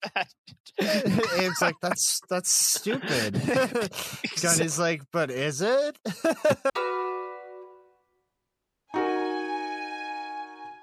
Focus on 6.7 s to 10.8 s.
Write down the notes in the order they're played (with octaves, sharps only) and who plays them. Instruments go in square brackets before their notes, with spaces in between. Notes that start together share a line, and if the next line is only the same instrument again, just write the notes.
[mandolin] F#4 B4 D5 F6
[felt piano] D#4 F#4 A#4 [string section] G#5